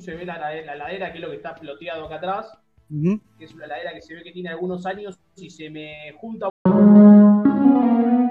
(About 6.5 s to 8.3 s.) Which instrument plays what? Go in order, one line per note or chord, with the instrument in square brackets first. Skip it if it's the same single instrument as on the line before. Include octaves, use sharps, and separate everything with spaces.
[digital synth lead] F#3
G#3
G#3
C#4
B3
B3
A#3
B3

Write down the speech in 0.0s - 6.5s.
se ve la, la, la ladera, que es lo que está ploteado acá atrás, Que es una ladera que se ve que tiene algunos años y se me junta